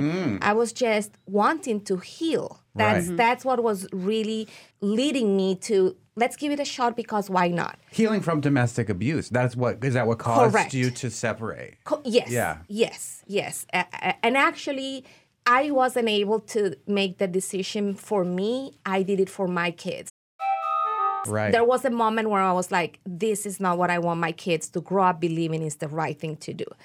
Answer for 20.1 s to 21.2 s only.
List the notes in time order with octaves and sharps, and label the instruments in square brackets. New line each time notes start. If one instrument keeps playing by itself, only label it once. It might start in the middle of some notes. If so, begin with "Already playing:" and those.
[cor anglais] E5 [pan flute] G5
[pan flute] D#6
[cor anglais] A4
G4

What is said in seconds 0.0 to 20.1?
Mm. I was just wanting to heal. That's Right. that's what was really leading me to let's give it a shot because why not? Healing from domestic abuse. That's what is that what caused Correct. you to separate? Co- yes. Yeah. Yes. Yes. And actually, I wasn't able to make the decision for me. I did it for my kids.